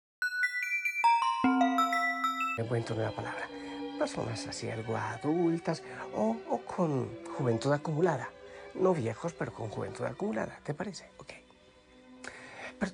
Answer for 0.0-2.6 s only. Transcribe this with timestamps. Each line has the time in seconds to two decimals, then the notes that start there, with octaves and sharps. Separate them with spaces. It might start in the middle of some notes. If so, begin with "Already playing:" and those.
0.22 F#6
0.43 B6
0.63 D7
0.85 D7
1.04 A#5
1.22 C6
1.44 C4
1.61 F5
1.78 E6
1.93 B6
2.24 E6
2.40 E7